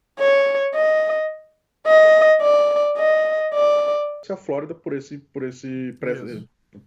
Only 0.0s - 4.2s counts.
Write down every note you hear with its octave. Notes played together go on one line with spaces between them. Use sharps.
C#5
D#5
D#5
D5
D#5
D5